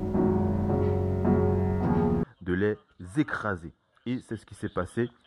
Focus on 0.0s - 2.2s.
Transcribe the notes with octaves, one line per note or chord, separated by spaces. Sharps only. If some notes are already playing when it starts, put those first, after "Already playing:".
Already playing: G#1 F#2 D#3 F#3
G#1 F#2 D#3 F#3
F#2 C#3 F#3
F#2 C#3 F#3
D#2 C#3 F3 B3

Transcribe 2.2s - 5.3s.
de les écraser. Et c'est ce qui s'est passé